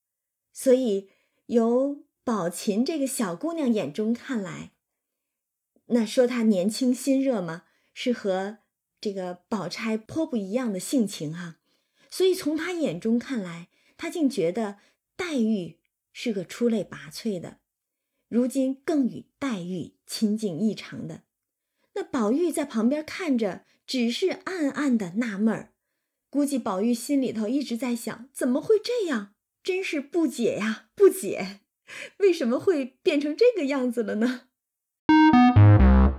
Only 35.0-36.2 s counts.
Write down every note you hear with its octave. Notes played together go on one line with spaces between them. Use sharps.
D#4
B3
G#2
C2